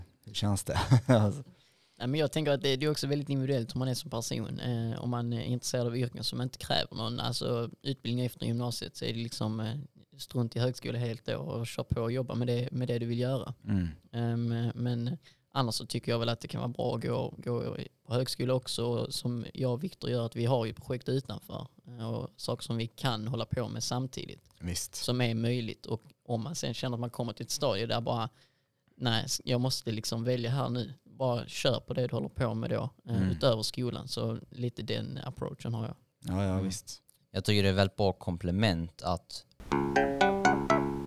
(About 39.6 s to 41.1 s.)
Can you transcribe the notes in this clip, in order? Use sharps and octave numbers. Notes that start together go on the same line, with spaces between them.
C#2
C#3 G5
G3 F#5
C#2 F#5
C#2 E5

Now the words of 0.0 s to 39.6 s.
hur känns det? Alltså, Men jag tänker att det, det är också väldigt individuellt hur man är som person. Eh, om man är intresserad av yrken som inte kräver någon alltså, utbildning efter gymnasiet så är det liksom eh, strunt i högskola helt då och kör på och jobba med det, med det du vill göra. mm. Ehm, men annars så tycker jag väl att det kan vara bra att gå, gå på högskola också. Som jag och Viktor gör, att vi har ju projekt utanför eh, och saker som vi kan hålla på med samtidigt Visst. som är möjligt. Och om man sen känner att man kommer till ett stadie där bara nej, jag måste liksom välja här nu. Bara kör på det du håller på med då, eh, Mm. utöver skolan. Så lite den approachen har jag. Ja, ja Mm. visst. Jag tycker det är ett väldigt bra komplement att